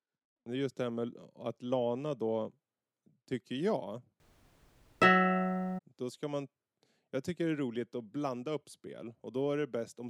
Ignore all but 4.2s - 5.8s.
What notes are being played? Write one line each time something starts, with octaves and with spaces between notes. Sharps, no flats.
F#3 E5